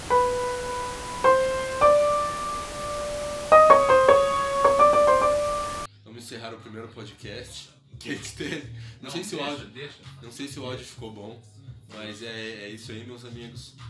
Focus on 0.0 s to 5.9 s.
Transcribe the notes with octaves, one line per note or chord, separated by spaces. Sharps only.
B4 B5
C5 C6
D5 D6
D#5 D#6
C#5 C#6
C5 C6
C#5 C#6
C#5 C#6
D5 D6
D5 D6
C5 C6
D5 D6